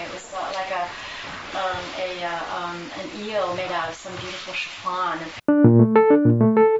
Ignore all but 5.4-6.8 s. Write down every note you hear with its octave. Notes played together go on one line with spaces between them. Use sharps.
D4
A#2
A3
A4
D4
A#2
A3
A4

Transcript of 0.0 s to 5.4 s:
It was like a um, a uh, um, an eel made out of some beautiful chiffon